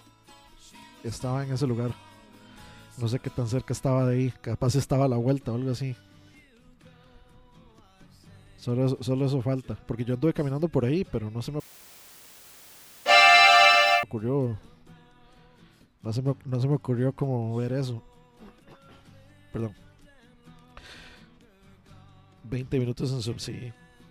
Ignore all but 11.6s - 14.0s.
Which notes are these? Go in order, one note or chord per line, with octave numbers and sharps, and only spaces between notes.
D5 F5 G5 D6 E6